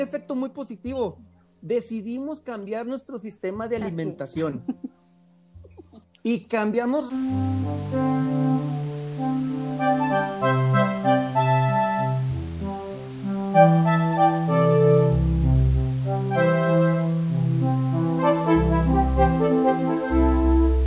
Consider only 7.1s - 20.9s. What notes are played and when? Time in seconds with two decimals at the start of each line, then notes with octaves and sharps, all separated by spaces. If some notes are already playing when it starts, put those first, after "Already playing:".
Already playing: C4
7.29 G2
7.61 D3
7.91 C4
8.23 D3
8.54 D3
8.85 D3
9.17 C4
9.48 D3
9.79 C4 D5 G5
9.99 A5
10.10 G3 D5 G5
10.41 C3 C5 E5
10.72 G3 C5 E5
11.03 C3 D5 G5
11.35 C3 E5 A5
11.67 G3
11.97 C3
12.29 E2
12.60 G3
12.91 C3
13.22 G3
13.53 E3 D5 G5
13.84 E3 E5 A5
14.10 A5
14.16 E3 D5 G5
14.47 C3 A4 D5
14.79 E3
15.10 C2
15.41 C3
15.72 C3
16.04 G3
16.30 G5
16.35 E3 C5 E5
16.66 E3
16.97 E3
17.28 C3
17.60 C4
17.91 E3
18.18 C5
18.22 E3 A4 D5
18.46 E4 A4
18.54 C2
18.69 E4
18.85 C4
18.92 G4
19.16 E3 G4 C5
19.39 A4 D5
19.47 C4
19.62 G4 C5
19.78 C4
19.87 E4 A4
20.01 C5
20.09 C2 E4 A4
20.41 C2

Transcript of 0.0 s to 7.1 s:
efecto muy positivo decidimos cambiar nuestro sistema de alimentación. Y cambiamos